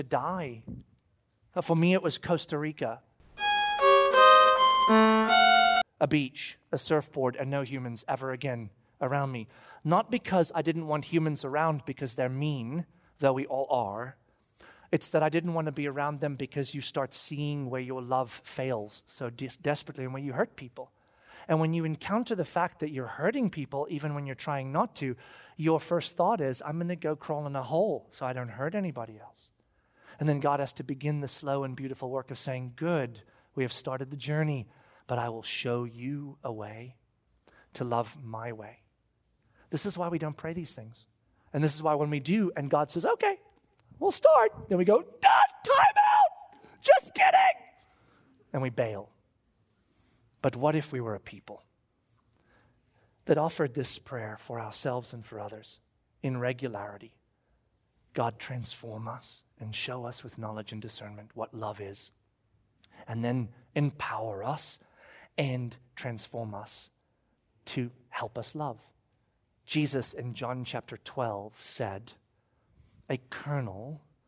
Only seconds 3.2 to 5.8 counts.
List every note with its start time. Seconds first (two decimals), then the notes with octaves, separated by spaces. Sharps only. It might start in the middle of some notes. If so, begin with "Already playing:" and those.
3.39 G#5
3.81 G4 C#5
4.12 C5 D#5
4.57 C6
4.88 A3
5.25 F5 F#5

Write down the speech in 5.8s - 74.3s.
a beach, a surfboard, and no humans ever again around me. Not because I didn't want humans around because they're mean, though we all are it's that I didn't want to be around them because you start seeing where your love fails so des- desperately and when you hurt people. And when you encounter the fact that you're hurting people, even when you're trying not to, your first thought is, I'm going to go crawl in a hole so I don't hurt anybody else. And then God has to begin the slow and beautiful work of saying, Good, we have started the journey, but I will show you a way to love my way. This is why we don't pray these things. And this is why when we do, and God says, Okay, We'll start. Then we go, time out. Just kidding. And we bail. But what if we were a people that offered this prayer for ourselves and for others in regularity? God, transform us and show us with knowledge and discernment what love is. And then empower us and transform us to help us love. Jesus in John chapter 12 said, a kernel,